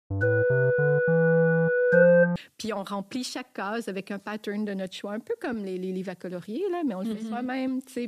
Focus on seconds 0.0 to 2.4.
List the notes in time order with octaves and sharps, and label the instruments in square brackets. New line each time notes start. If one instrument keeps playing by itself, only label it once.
[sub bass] G2
[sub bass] A2 [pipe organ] B4
[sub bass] C3
D3
E3
[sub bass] F3 [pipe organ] C5